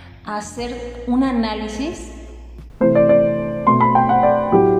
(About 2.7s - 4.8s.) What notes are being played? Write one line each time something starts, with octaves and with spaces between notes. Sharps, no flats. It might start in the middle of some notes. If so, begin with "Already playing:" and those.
C3 E3 A3 C5
D5
D5
B2 A3 C6
B5
G5
F#5
D5
A2 F#3 A3 G4